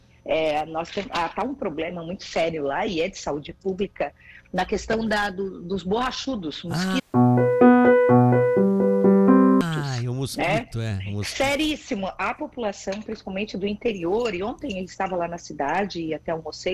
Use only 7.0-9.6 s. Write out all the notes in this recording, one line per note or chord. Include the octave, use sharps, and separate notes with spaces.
B2
B4
B3
B4
B2
B4
G3
B4
G3
C4